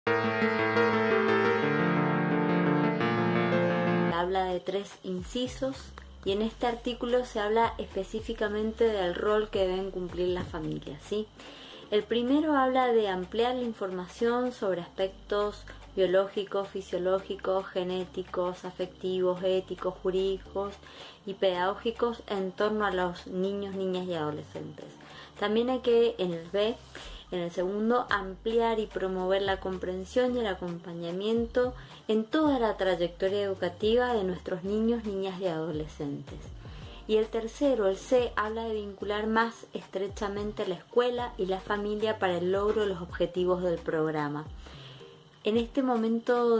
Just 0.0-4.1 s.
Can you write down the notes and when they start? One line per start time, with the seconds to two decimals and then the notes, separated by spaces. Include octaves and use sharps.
0.07 A2 A#4
0.24 A3
0.42 A3
0.59 A2
0.76 A2 A#4
0.89 A#4
0.93 A3 A4
1.10 A3 G4
1.28 A2 A4
1.45 A3 A#4
1.63 D3
1.79 F3
1.97 D3
2.14 A3
2.31 D3
2.49 F3
2.66 D3
2.83 A3
3.00 A#2
3.18 F3
3.35 A#2
3.52 A3 C5
3.70 A#2
3.87 F3